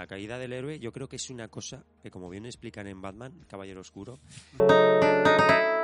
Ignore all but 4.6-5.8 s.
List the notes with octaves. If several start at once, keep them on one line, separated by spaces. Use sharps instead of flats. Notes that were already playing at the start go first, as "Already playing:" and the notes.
Already playing: C#3 F#3 A3
D#4
D4
D#4
D#4
E4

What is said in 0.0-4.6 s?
La caída del héroe, yo creo que es una cosa que, como bien explican en Batman, Caballero Oscuro,